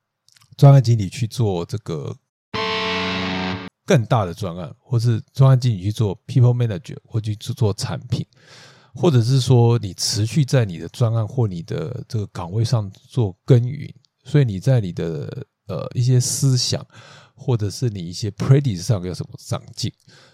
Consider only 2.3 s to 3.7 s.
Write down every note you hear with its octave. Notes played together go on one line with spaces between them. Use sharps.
F#2 A3 C6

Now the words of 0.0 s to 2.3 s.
专案经理去做这个